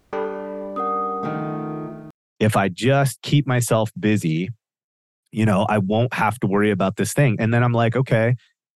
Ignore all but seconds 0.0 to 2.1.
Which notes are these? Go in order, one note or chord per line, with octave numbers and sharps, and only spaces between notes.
G3 D4 A4 G5 B5
C#4 A#4 F#5 D#6
D#3 F3 A3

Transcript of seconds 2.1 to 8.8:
if I just keep myself busy, you know, I won't have to worry about this thing. And then I'm like, okay,